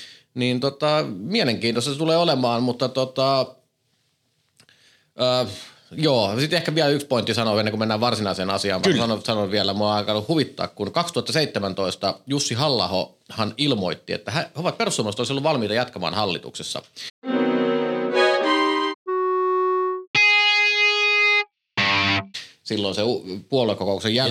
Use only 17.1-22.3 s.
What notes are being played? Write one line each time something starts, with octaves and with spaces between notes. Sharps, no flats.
D#3 F#3 B3 C4
F#4 B4 C#5 D#5 G#5
D#4 G4 B5 C6
F#4
G#4
G2